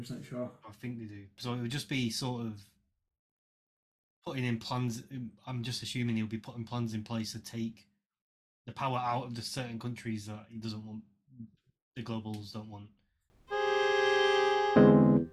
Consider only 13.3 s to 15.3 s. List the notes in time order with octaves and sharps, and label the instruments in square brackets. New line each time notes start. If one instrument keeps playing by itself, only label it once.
[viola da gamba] G4 C5 [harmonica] G#4
[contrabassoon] E2 [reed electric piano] D3 G#3 C4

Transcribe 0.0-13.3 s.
percent sure. I think they do. So it would just be sort of putting in plans. I'm just assuming he'll be putting plans in place to take the power out of the certain countries that he doesn't want. The globals don't want.